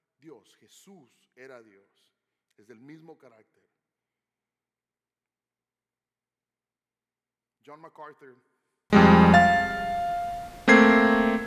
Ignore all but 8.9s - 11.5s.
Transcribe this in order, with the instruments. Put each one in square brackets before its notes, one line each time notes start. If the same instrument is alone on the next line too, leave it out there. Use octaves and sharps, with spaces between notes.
[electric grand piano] F2 G3 G#3
F5 A6
A3 A#3 C4 G#6 C7